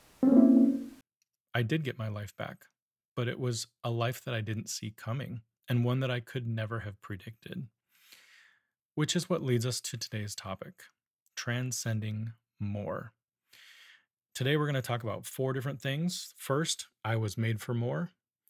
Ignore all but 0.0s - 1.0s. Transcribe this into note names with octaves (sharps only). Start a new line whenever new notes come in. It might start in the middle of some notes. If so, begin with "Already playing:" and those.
A#3 C4 C#4 E4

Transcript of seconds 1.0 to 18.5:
I did get my life back, but it was a life that I didn't see coming and one that I could never have predicted. Which is what leads us to today's topic transcending more. Today, we're going to talk about four different things. First, I was made for more.